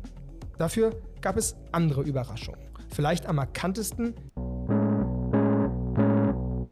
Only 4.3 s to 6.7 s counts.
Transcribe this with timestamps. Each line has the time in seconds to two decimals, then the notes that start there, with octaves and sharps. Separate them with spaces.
4.37 B1
4.69 A2 G#3 C#4
5.01 B1
5.33 A2 G#3 C#4
5.65 B1
5.97 A2 G#3 C#4
6.29 B1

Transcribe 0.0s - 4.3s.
Dafür gab es andere Überraschungen. Vielleicht am markantesten